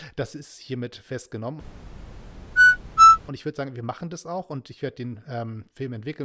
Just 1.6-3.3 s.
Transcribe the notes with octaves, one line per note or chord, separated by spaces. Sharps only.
F#6
E6